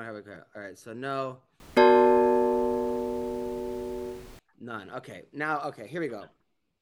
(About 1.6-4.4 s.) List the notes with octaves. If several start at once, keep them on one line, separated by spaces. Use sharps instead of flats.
B3 F#4 A#4 D5 A5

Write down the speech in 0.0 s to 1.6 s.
Here we go. All right, so no,